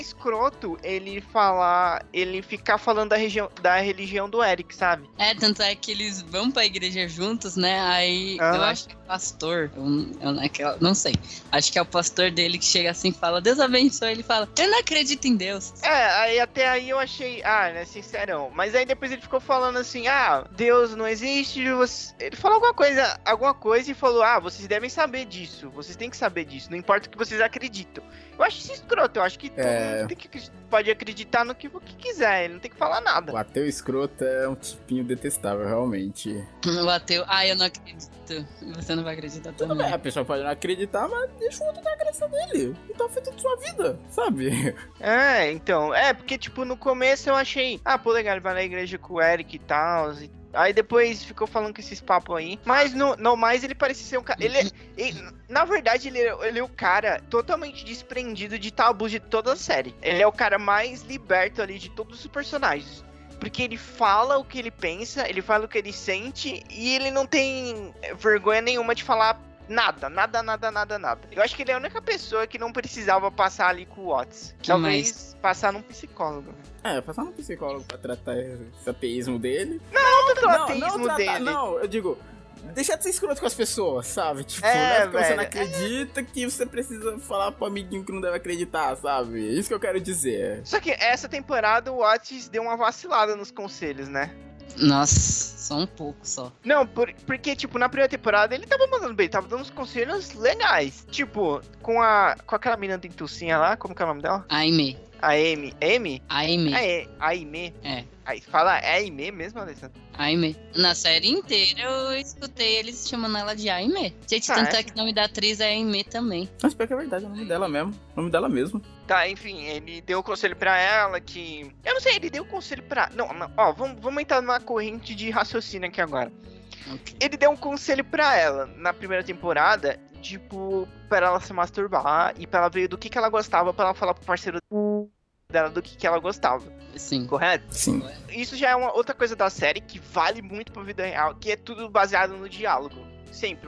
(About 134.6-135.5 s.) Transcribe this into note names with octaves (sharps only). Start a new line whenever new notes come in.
G#3